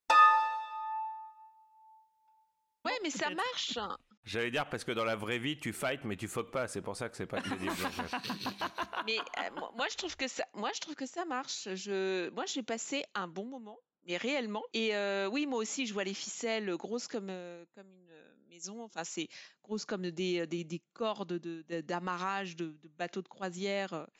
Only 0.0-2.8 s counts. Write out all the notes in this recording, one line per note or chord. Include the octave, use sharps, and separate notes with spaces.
A5 D#6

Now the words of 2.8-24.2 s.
Ouais, mais ça marche. J'allais dire parce que dans la vraie vie, tu fights, mais tu fuck pas. C'est pour ça que c'est pas crédible. mais euh, moi, je trouve que ça, moi, je trouve que ça marche. Je, moi, j'ai passé un bon moment. Mais réellement. Et euh, oui, moi aussi, je vois les ficelles grosses comme, euh, comme une maison. Enfin, c'est grosses comme des, des, des cordes de- de- d'amarrage de, de bateaux de croisière.